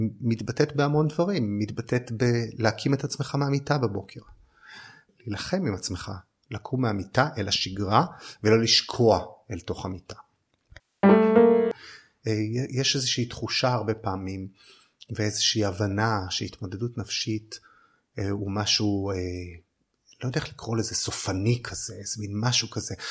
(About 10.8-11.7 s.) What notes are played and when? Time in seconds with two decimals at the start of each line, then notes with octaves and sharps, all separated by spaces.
11.03 G3
11.09 A3
11.36 A#3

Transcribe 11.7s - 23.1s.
אה, יש איזושהי תחושה הרבה פעמים ואיזושהי הבנה שהתמודדות נפשית אה, הוא משהו, אה, לא יודע איך לקרוא לזה, סופני כזה, איזה מין משהו כזה.